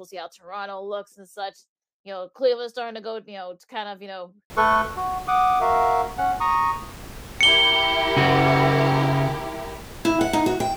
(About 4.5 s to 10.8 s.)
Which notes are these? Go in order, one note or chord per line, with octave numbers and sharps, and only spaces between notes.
A3 A4 B4 C#6
F#4
F#5 D6 D#6
F#4 A#4 E5 F5
C#4 F#5
A#5 C#6 D#6
E4 G4 A#4 C#7 G7
C#3 F#4
E4
F#5
D#4
F#4
G5